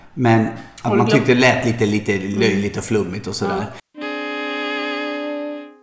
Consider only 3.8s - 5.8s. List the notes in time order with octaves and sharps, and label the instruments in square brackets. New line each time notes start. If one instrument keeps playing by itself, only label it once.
[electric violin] C4 G#4 [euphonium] D4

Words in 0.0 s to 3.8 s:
Men att man tyckte det lät lite, lite löjligt och flummigt och sådär.